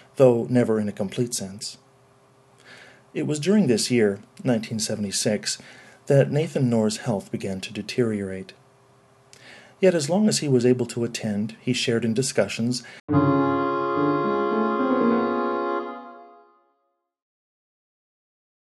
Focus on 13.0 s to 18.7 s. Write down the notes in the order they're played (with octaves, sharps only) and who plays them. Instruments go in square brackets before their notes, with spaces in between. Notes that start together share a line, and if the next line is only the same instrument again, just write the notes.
[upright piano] D3
[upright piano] C#3 [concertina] C#4 F4 G#4
[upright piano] D3
G#3
A3
C4
B3
A#3
B3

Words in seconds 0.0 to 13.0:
though never in a complete sense. It was during this year, 1976, that Nathan Knorr's health began to deteriorate. Yet, as long as he was able to attend, he shared in discussions,